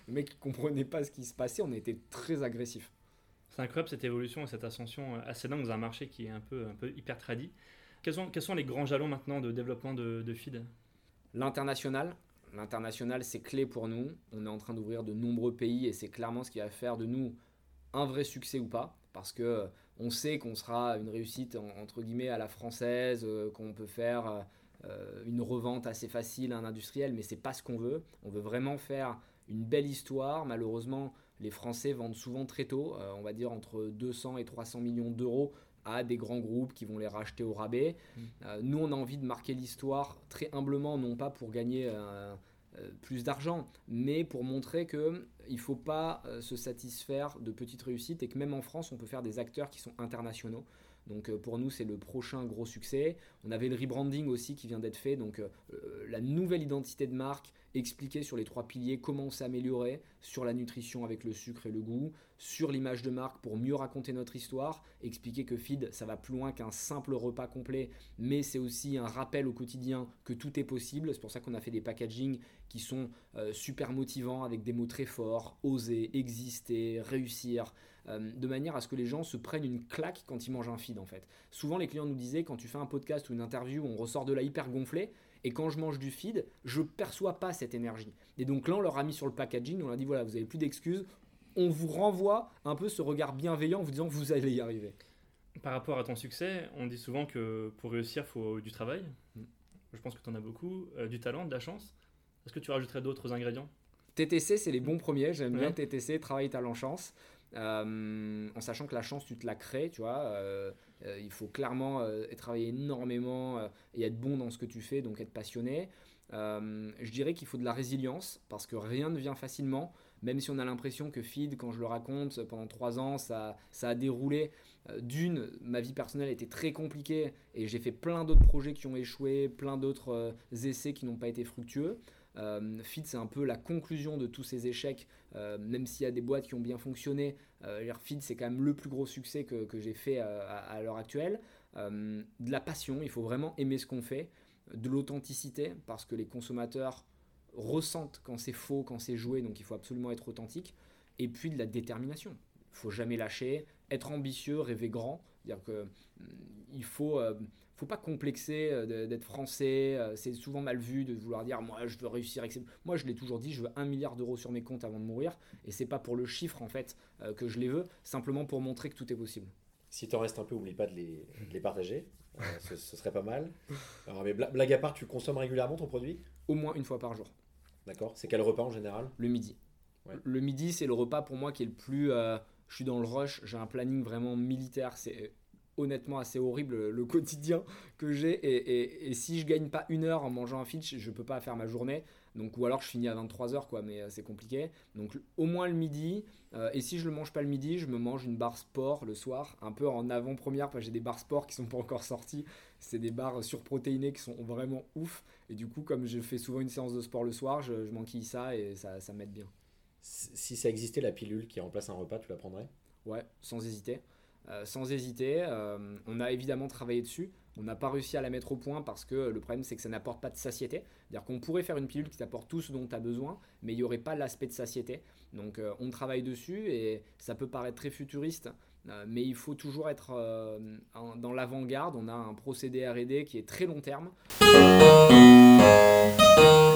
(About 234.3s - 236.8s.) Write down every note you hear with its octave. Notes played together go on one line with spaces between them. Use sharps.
G#4
F#2
D#3
B2
G#2
D#5
D#3